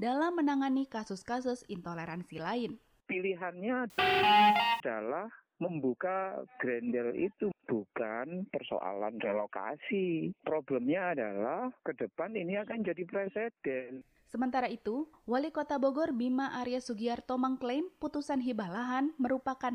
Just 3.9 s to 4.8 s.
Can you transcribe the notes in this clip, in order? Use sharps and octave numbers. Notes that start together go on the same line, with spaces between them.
F#4 G4
G#3
F5 A#5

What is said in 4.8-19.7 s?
adalah membuka grendel itu bukan persoalan relokasi. Problemnya adalah ke depan ini akan jadi presiden. Sementara itu, Wali Kota Bogor Bima Arya Sugiarto mengklaim putusan hibah lahan merupakan